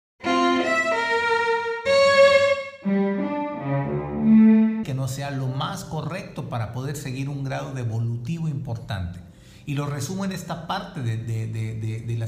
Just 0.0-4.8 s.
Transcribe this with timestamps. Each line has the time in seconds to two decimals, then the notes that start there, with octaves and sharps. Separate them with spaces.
0.22 C4 F4
0.63 E5
0.95 A#4
1.86 C#5
2.86 G3
3.25 D4
3.60 C#3
3.90 D2
4.24 A3